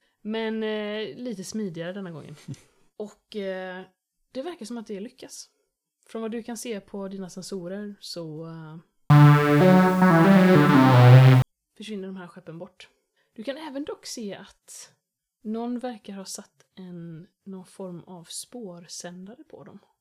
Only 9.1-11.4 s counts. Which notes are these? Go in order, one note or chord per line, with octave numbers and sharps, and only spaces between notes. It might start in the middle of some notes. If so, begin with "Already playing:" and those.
Already playing: D3
F#3
F#3
E3
G3
F#3
D3
D3
C3
B2
C3